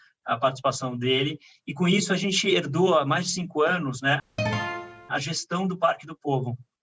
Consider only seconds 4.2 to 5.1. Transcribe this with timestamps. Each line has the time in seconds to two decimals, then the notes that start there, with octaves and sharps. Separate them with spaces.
4.38 D#5
4.45 A4
4.52 F4